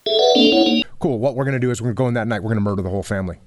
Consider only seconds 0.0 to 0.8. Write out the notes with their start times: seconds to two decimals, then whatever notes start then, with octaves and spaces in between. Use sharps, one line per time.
0.06 G#4 A4 E5
0.19 B4 D5 E5 F#5
0.35 A#3 C4 D4 A4
0.52 E4 C#5 F#5
0.66 A#3 D#4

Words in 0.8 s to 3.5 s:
Cool. What we're going to do is we're going to go in that night. We're going to murder the whole family.